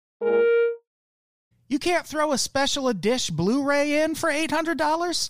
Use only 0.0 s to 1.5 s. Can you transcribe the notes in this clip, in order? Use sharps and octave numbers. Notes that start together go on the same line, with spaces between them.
A#2 G#3 A#4